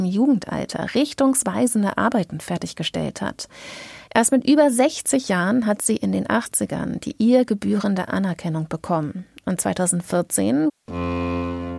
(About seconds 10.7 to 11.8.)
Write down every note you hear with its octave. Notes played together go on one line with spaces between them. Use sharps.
F2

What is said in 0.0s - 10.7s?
Jugendalter richtungsweisende Arbeiten fertiggestellt hat. Erst mit über 60 Jahren hat sie in den 80ern die ihr gebührende Anerkennung bekommen. Und 2014